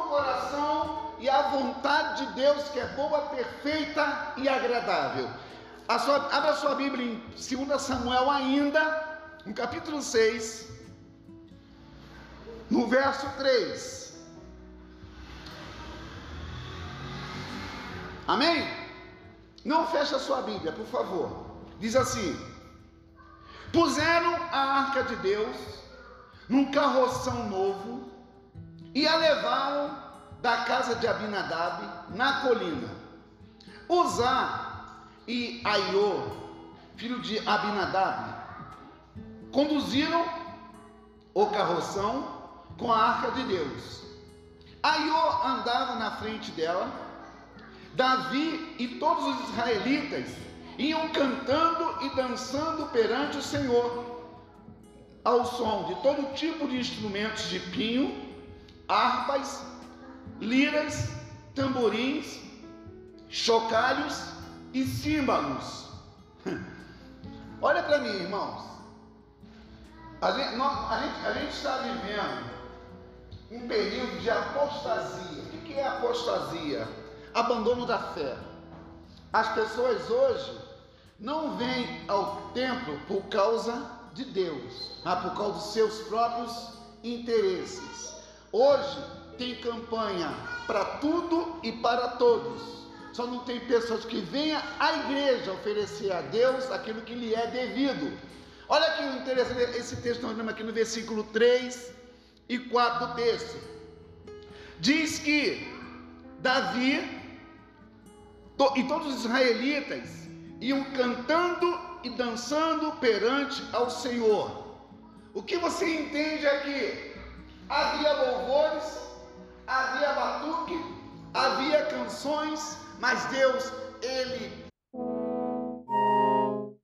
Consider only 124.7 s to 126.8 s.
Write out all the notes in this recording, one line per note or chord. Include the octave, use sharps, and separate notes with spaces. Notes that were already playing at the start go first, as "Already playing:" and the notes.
E2 A3 B3
C3 G#3 A#5